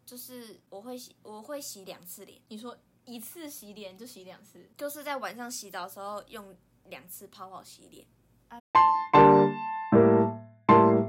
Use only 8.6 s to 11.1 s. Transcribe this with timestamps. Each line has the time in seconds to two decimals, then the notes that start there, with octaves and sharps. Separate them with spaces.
8.75 A5 C6
9.14 D3 G3 A#3 A5 C6
9.92 A2 G3 A#3
10.69 A2 G3 A#3 A5 C6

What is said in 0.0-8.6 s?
就是我会洗我会洗两次脸，你说一次洗脸就洗两次就是在晚上洗澡的时候用两次泡泡洗脸。啊？